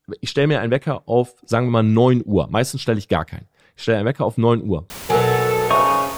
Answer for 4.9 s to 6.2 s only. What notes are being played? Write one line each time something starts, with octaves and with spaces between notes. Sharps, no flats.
B2 F#3 A4 A#4 G#5
C#3 D#4 C5 E5 C#6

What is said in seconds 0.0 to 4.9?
ich stelle mir einen Wecker auf, sagen wir mal 9 Uhr. Meistens stelle ich gar keinen. Ich stelle einen Wecker auf 9 Uhr.